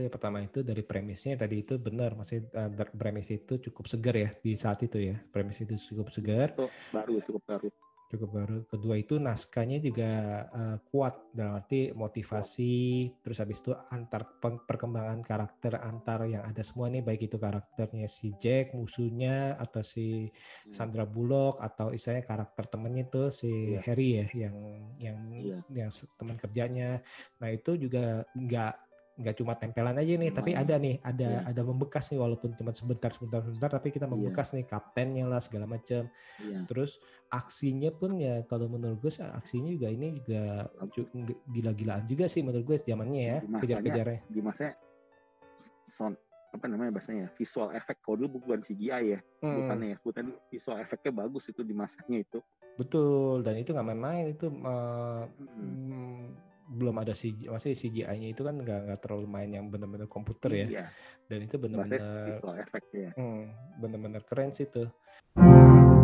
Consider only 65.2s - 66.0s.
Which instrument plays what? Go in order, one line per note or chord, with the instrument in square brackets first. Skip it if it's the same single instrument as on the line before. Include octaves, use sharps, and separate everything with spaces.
[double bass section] D2 C3 F3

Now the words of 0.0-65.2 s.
yang pertama itu dari premisnya tadi itu benar, masih premis itu cukup segar ya di saat itu ya, premis itu cukup segar, Itu baru cukup baru. Cukup baru. Kedua itu naskahnya juga eh, kuat dalam arti motivasi, terus habis itu antar perkembangan karakter antar yang ada semua nih, baik itu karakternya si Jack musuhnya atau si Hmm. Sandra Bullock atau istilahnya karakter temennya itu si Iya. Harry ya yang yang Iya. yang teman kerjanya. Nah itu juga nggak nggak cuma tempelan aja nih, tapi Lumayan. ada nih ada Iya. ada membekas nih walaupun cuma sebentar sebentar sebentar, tapi kita Iya. membekas nih kaptennya lah segala macam. Iya. Terus aksinya pun ya kalau menurut gue sih aksinya juga ini juga gila-gilaan juga sih menurut gue zamannya ya kejar-kejarnya. Di masa sound apa namanya bahasanya ya, visual effect kalau dulu bukan CGI ya Hmm. bukan ya sebutan visual efeknya bagus itu di masanya itu Betul dan itu nggak main-main itu eh, Hmm. Hmm, belum ada CGI, masih CGI-nya itu kan nggak nggak terlalu main yang benar-benar komputer ya. Iya. Dan itu benar-benar ya. Hmm, benar-benar keren sih tuh.